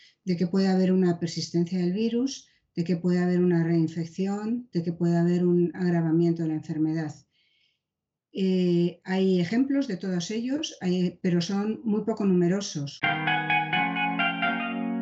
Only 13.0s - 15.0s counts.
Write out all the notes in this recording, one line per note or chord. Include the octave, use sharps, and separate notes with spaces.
D#3 G3 B3 F5 G5
F#5 G#5
F#5 G#5
F3 A3 C#4 F#5 G#5
F#5 G#5
F5 G5
F#3 A#3 C#4 F5 G5
D#5 F5